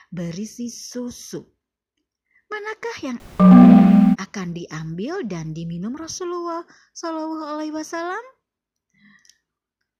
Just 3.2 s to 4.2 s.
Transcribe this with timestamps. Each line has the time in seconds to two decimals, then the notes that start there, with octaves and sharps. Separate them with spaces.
3.40 F#3
3.51 B3
3.63 G#3